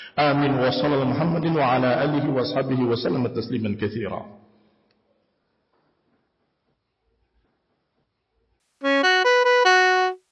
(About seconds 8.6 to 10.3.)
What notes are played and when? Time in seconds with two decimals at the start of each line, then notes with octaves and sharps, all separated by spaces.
8.83 C#4
9.03 F#4
9.24 B4
9.44 B4
9.65 F#4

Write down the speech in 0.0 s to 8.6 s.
Amin. Wa sallallahu Muhammadin wa ala alihi wa sahbihi wa sallam tasliman katsira